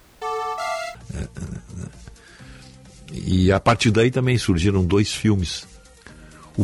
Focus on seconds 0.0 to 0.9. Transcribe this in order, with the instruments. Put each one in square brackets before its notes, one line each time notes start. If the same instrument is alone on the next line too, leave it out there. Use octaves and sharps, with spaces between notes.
[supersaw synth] A4 [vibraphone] F#5 A5 D6
[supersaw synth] E5 F5 C7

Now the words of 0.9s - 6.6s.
É, é, é. E a partir daí também surgiram dois filmes. O